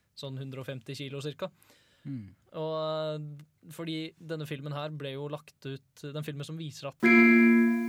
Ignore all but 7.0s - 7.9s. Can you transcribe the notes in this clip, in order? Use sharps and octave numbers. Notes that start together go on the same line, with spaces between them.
A#3 F4 G#6 C7 D7